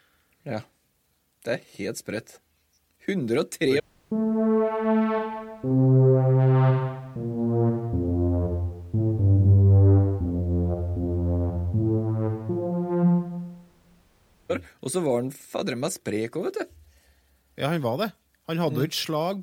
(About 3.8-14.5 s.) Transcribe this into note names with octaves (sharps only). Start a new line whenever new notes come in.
A3
C3
A#2
F2
A2
G2
G2
F2
F2
A2
F3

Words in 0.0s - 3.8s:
Ja. Det er helt sprøtt. 103